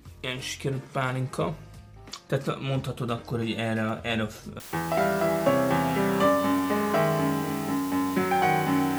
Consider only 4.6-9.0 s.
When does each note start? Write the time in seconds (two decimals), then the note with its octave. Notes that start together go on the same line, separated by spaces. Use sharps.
4.73 E2
4.92 E5
4.97 G3 F5
5.21 E3 E5
5.46 C3 C#5
5.71 E2
5.96 G3
6.20 F#2 D5
6.44 F#2
6.70 G#3
6.94 D#3 E5
7.19 F#2
7.44 F#2
7.68 F#2
7.92 F#2
8.16 F#3
8.31 G5
8.42 D#3 F#5
8.66 F#2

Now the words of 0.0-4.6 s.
ilyen sikerült pálinka. Tehát mondhatod akkor, hogy erre, erre a